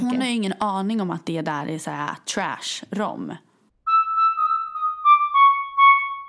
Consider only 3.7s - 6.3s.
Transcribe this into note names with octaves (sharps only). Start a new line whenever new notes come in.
E6
E6
D#6
E6
D#6
D6
C#6
C#6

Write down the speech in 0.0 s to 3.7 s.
Hon har ju ingen aning om att det där är så här trash rom.